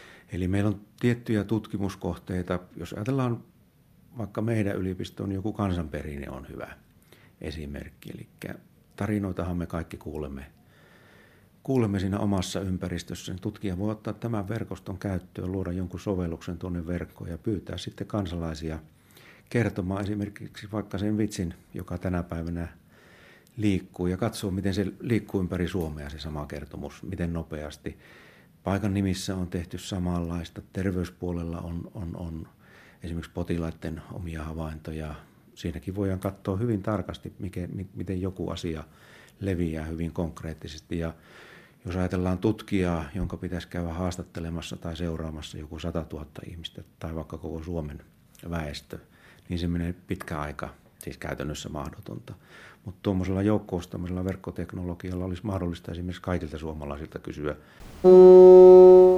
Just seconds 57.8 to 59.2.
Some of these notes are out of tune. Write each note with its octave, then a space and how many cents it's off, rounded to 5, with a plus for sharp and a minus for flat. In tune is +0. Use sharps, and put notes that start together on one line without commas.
F#3 -15